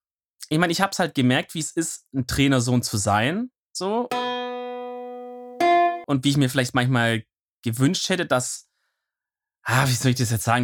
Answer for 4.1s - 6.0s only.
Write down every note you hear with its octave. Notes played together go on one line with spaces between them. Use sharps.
B3
F4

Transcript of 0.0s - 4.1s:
ich meine, ich habe es halt gemerkt, wie es ist, ein Trainersohn zu sein, so